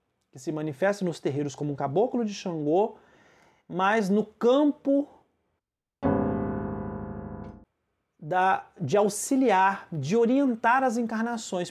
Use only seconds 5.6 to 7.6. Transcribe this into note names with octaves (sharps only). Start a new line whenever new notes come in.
D#1 G#1 B3 C#4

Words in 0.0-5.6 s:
que se manifesta nos terreiros como um caboclo de Xangô, mas no campo